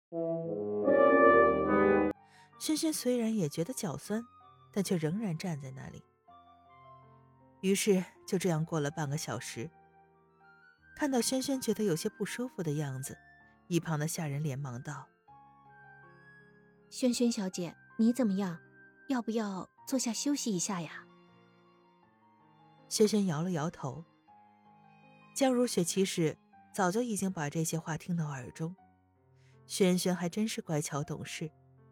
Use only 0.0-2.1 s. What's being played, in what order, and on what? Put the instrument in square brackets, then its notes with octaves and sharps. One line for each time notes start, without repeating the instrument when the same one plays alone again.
[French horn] E3
G#2
[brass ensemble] C2 A#2 D5 [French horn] C#4
[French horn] D#2
[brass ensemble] G#2 G3 B3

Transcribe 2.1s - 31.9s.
轩轩虽然也觉得脚酸，但却仍然站在那里。于是就这样过了半个小时。看到轩轩觉得有些不舒服的样子，一旁的下人连忙道：“萱萱小姐，你怎么样？要不要？”坐下休息一下呀。萱萱摇了摇头。江如雪其实早就已经把这些话听到耳中。萱萱还真是乖巧懂事，